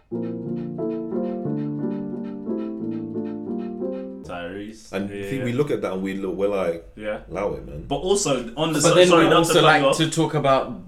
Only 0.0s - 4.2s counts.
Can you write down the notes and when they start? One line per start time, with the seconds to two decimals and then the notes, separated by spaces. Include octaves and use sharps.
0.11 A#2 F3 C4 E4 A#4
0.45 D3 F3 A#3 F4
0.78 A#3 E4 A4 E5
1.11 G3 A#3 F4 C5
1.45 D3 A3 D4
1.79 G3 A#3 D4
2.12 G3 A#3 D4
2.46 A3 C4 E4 G4
2.79 A2 E3 A#3 D4
3.13 A3 D4 F4 A4
3.46 G3 A#3 F4
3.80 G3 C4 G4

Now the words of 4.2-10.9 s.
Tyrese. And yeah, see, we look at that and we look, we're like, yeah. allow it, man. But also on the But so- then sorry, we also to like to talk about